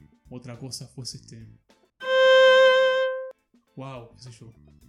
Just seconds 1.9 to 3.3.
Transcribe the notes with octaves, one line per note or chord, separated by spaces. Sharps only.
C5